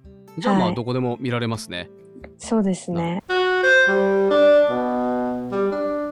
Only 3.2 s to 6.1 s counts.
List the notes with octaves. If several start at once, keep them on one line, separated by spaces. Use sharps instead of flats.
F#4
C5
G3
D4
B2
G3
D4